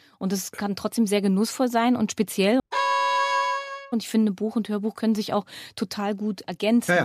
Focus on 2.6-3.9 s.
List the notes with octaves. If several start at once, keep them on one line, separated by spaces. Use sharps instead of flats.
C#5 B5